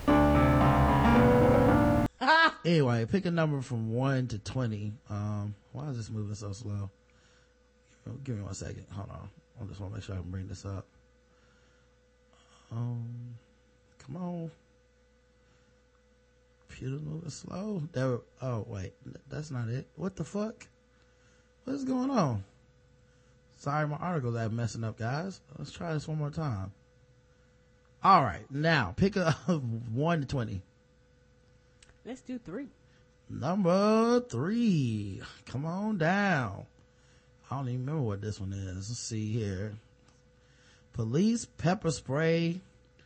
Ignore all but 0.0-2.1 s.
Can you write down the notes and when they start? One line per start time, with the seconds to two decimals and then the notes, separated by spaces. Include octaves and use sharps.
0.08 D2 D4
0.35 C3
0.61 C#2
0.88 C#3
1.05 A#3
1.14 A#1 B3
1.28 B3
1.41 G#2 C4
1.54 C#4
1.68 D#2 D4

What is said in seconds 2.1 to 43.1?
anyway, pick a number from one to 20. Um, why is this moving so slow? Give me one second. Hold on. I just want to make sure I can bring this up. Um, come on computer's moving slow. There, oh wait, that's not it. What the fuck? What is going on? Sorry, my articles are messing up, guys. Let's try this one more time. All right, now pick a one to twenty. Let's do three. Number three. Come on down. I don't even remember what this one is. Let's see here. Police pepper spray